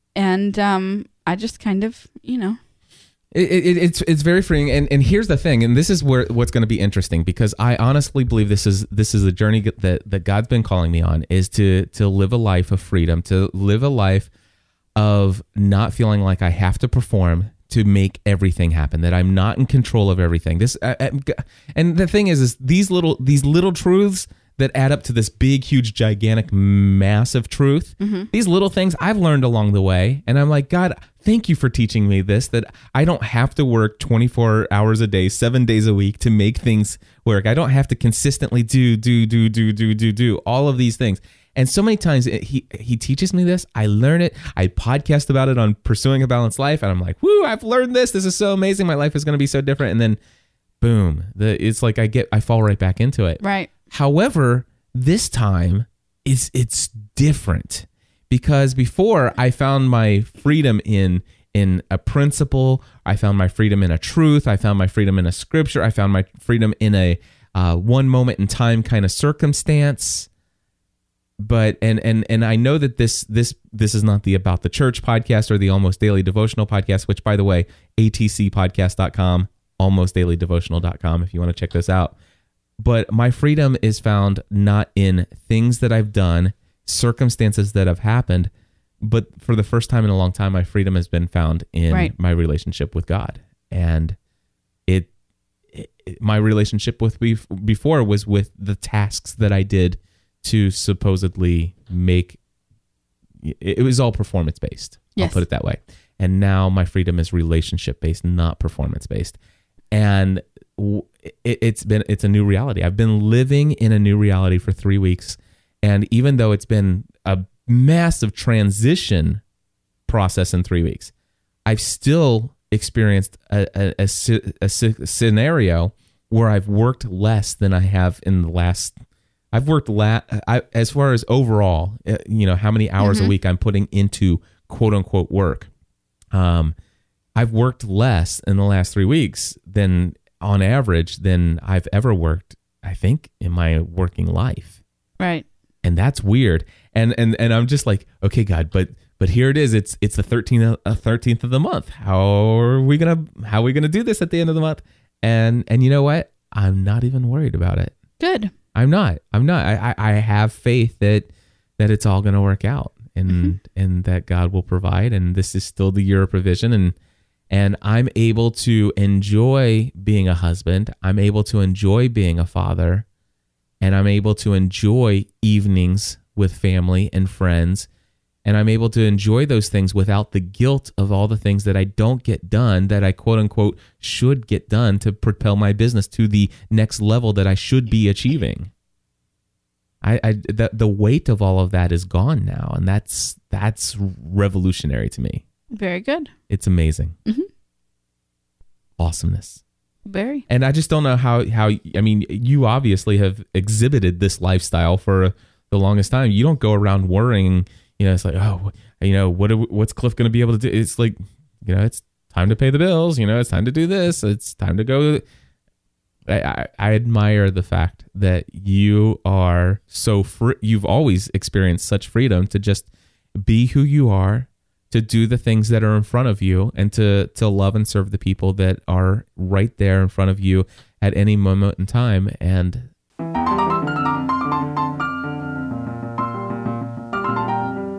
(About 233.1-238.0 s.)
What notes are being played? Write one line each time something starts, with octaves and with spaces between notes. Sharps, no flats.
E3
E2 G5 A#5
A5 C6
G3
A#5 D6
E3 C6 E6
D3
F6
F2 E6
A#5 D6
F2
F2 C6
D3 D6
A5 C6
D3
F2 A5 C6
F2
D6 F6
F2
D3
F2
F2
A#2
A#2
A#2
A#2 C6 E6
G3
A#2
A#2
A#2
A#2
G3 D6 F6
C6 E6
A#2
A5 C6
G3 G5 A#5
F2
G3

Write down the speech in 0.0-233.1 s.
and um I just kind of you know It, it, it's it's very freeing, and and here's the thing, and this is where what's going to be interesting because I honestly believe this is this is a journey that that God's been calling me on is to to live a life of freedom, to live a life of not feeling like I have to perform to make everything happen, that I'm not in control of everything. This uh, uh, I- I- and the thing is, is these little these little truths that add up to this big, huge, gigantic, massive truth. Mm-hmm. These little things I've learned along the way, and I'm like, God, thank you for teaching me this. That I don't have to work 24 hours a day, seven days a week to make things work. I don't have to consistently do, do, do, do, do, do, do all of these things. And so many times it- he he teaches me this. I learn it. I podcast about it on pursuing a balanced life, and I'm like, "Woo! I've learned this. This is so amazing. My life is going to be so different." And then, boom! The it's like I get I fall right back into it. Right. However, this time it's it's different. Because before I found my freedom in in a principle, I found my freedom in a truth, I found my freedom in a scripture, I found my freedom in a uh, one moment in time kind of circumstance. But and and and I know that this this this is not the about the church podcast or the almost daily devotional podcast, which by the way, atcpodcast.com, almostdailydevotional.com if you want to check this out but my freedom is found not in things that I've done, circumstances that have happened, but for the first time in a long time, my freedom has been found in Right. my relationship with God. And it, it my relationship with bef- before was with the tasks that I did to supposedly make it, was all performance based. I'll put it that way. And now my freedom is relationship based, not performance based. And it, it's been it's a new reality. I've been living in a new reality for three weeks, and even though it's been a massive transition process in three weeks, I've still experienced a, a, a, a scenario where I've worked less than I have in the last. I've worked la- I, as far as overall, uh, you know, how many hours a week I'm putting into quote unquote work. Um, I've worked less in the last three weeks than on average than I've ever worked. I think in my working life. Right. and that's weird. And and and i'm just like okay god but but here it is. It's it's the 13th uh, 13th of the month. How are we gonna how are we gonna do this at the end of the month? And and you know what? I'm not even worried about it. Good. i'm not. I'm not. I i, I have faith that that it's all gonna work out and and that god will provide. And this is still the year of provision. And and i'm able to enjoy being a husband i'm able to enjoy being a father and I'm able to enjoy evenings with family and friends. And I'm able to enjoy those things without the guilt of all the things that I don't get done that I quote unquote should get done to propel my business to the next level that I should be achieving. I, I the, the weight of all of that is gone now, and that's that's revolutionary to me. Very good. It's amazing. Mm-hmm. Awesomeness. Very. and I just don't know how how I mean you obviously have exhibited this lifestyle for the longest time. You don't go around worrying, you know, it's like oh, you know, what are, what's Cliff going to be able to do? It's like, you know, it's time to pay the bills. You know, it's time to do this. It's time to go. I, I, I admire the fact that you are so free. You've always experienced such freedom to just be who you are, to do the things that are in front of you, and to to love and serve the people that are right there in front of you at any moment in time, and